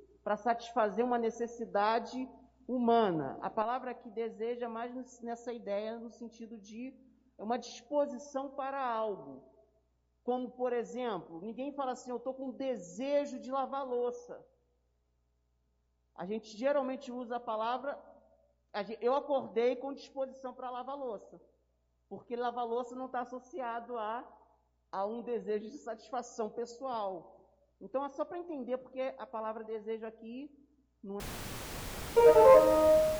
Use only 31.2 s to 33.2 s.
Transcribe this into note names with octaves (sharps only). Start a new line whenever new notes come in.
A#4
D#4
A4
C5
D#4